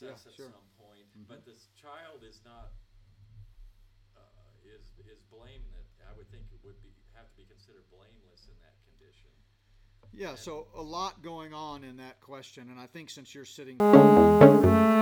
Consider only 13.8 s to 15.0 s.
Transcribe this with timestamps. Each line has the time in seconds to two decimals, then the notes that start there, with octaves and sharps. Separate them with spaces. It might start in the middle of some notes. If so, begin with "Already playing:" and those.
Already playing: G#3
13.93 D3 A3 C#4
14.17 E2
14.41 D3 A3 C#4
14.63 F#2 A3